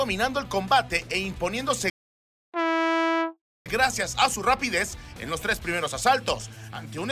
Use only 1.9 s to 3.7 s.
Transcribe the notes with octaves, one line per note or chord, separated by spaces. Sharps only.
E4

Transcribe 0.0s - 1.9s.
dominando el combate e imponiéndose